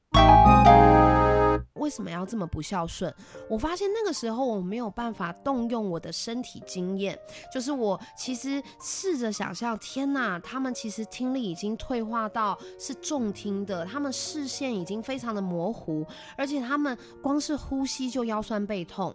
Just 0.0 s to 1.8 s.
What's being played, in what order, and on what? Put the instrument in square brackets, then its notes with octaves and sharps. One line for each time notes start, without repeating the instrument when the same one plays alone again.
[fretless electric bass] A1 [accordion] D#4 [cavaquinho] G4 E5 C#6
[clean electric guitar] G#5
[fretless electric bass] B1 G#3 [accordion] C4 D#6
[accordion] C4 D#4 G#4 [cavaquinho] G4 F5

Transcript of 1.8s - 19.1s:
为什么要这么不孝顺？我发现那个时候我没有办法动用我的身体经验，就是我其实试着想象，天。那他们其实听力已经退化到是重听的，他们视线已经非常的模糊，而且他们光是呼吸就腰酸背痛。